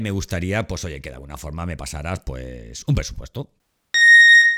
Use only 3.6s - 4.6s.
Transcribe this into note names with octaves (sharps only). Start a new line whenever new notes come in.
A#6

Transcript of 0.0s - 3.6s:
Y me gustaría, pues, oye, que de alguna forma me pasaras, pues, un presupuesto.